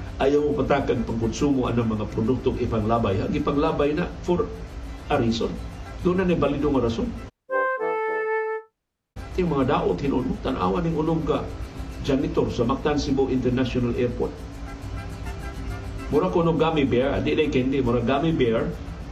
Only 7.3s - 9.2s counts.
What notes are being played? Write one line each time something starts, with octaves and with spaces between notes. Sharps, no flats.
G2 C5
E3 B3 A4
E2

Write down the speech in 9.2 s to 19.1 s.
Yung mga daot hinuno, tanawa ng unog ka janitor sa Mactan Cebu International Airport. Mura ko no gummy bear, di na hindi, mura gummy bear,